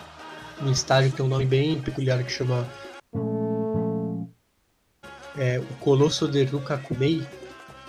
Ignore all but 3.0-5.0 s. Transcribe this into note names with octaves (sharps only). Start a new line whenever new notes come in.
A#2 F3 G#3 A3 C#4
A#2 F3 G#3 C#4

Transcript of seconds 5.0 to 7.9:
é, o Colosso de Rucacumei,